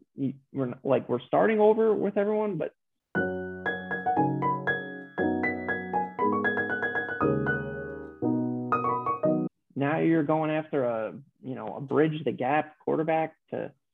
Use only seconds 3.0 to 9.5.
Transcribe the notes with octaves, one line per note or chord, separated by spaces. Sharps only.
F#2 F#3 C#4 F#6
G#6
G#6
F#5
C#3 F#3 D#4 G#5
B5
G#6
F#2 F#3 B3 D#4 G#6
B6
G#6
G#5
G#2 G#3 B3 B5
C#6
G#6
G#6
F#6
G#6
G#6
F#6
D#2 C#3 G#3 D#6
F#6
B2 B3 D#4
D#6
C#6
B5
C#6
D#3 F#3 B3 D#5